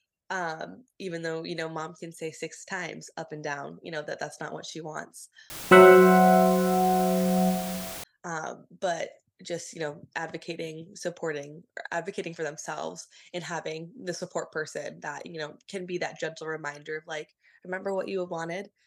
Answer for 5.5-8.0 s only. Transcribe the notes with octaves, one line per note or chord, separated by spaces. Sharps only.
F#3 C5 E5 F#5